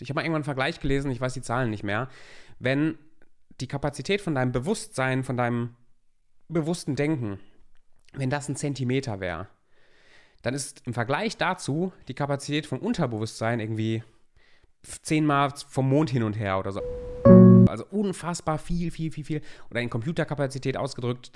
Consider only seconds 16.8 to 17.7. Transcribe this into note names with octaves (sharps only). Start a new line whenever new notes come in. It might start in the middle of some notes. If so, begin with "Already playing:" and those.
Already playing: B4
A#2 F#3 C#5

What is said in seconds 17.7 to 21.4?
Also unfassbar viel, viel, viel, viel. Oder in Computerkapazität ausgedrückt.